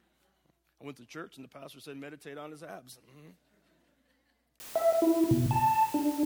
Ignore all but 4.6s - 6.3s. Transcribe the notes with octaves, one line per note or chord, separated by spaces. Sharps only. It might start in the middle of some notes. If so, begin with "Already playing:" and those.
E5
E4
B2
A5
D4